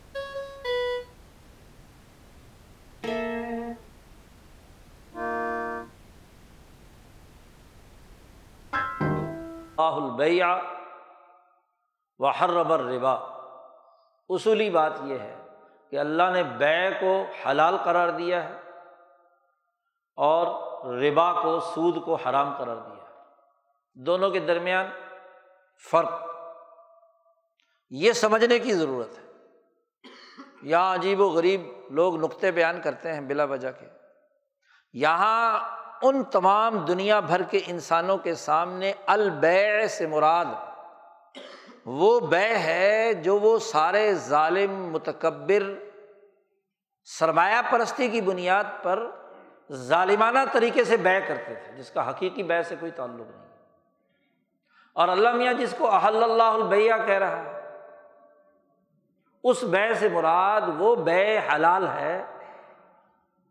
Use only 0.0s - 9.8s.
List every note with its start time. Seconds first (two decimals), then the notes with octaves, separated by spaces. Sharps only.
0.15 C#5
0.35 C#5
0.64 B4
3.04 A#3 A4 E5
5.14 A#3 D#4 F4
8.73 C6 E6 F6 G6 G#6 B6
9.00 E1 G2 D#3 C6 G6 B6
9.22 E4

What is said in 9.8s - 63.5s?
البیا و ربر ربا اصولی بات یہ ہے کہ اللہ نے بے کو حلال قرار دیا ہے اور ربا کو سود کو حرام قرار دیا ہے۔ دونوں کے درمیان فرق۔ یہ سمجھنے کی ضرورت ہے۔ یہاں عجیب و غریب لوگ نقطے بیان کرتے ہیں بلا وجہ کے۔ یہاں ان تمام دنیا بھر کے انسانوں کے سامنے البے سے مراد وہ بے ہے جو وہ سارے ظالم، متکبر، سرمایہ پرستی کی بنیاد پر ظالمانہ طریقے سے بے کرتے تھے، جس کا حقیقی بے سے کوئی تعلق نہیں۔ اور اللہ میاں جس کو احل اللہ البیہ کہہ رہا ہے اس بے سے مراد وہ بے حلال ہے